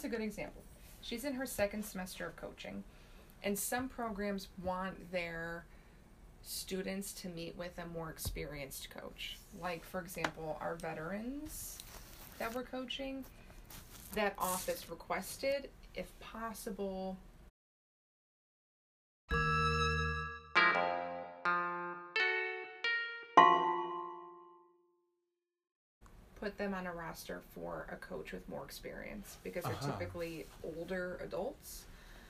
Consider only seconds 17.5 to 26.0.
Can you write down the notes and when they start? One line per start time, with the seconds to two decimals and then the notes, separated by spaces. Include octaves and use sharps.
19.31 D#2 A#4 D6 E6 G#6
20.56 F3 G#3 E4 A#4
20.75 F2
21.45 F3
22.16 F#4 A4
22.84 A#4
23.37 F4 F#4 F5 A5 C6 C#6